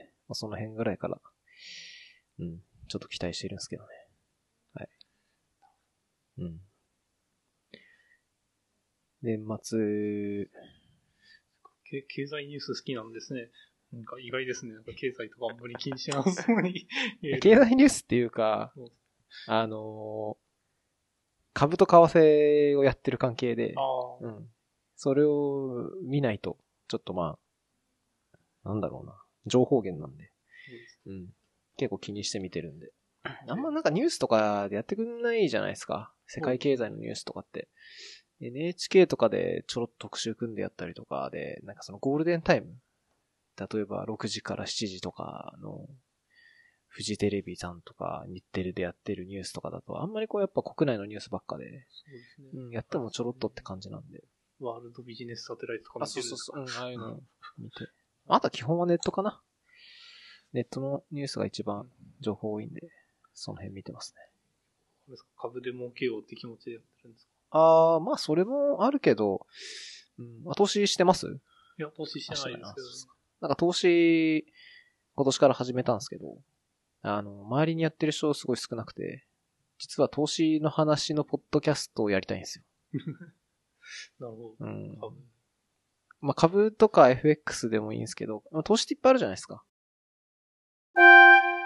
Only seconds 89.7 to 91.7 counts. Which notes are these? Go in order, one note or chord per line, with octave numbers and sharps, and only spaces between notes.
F4 G5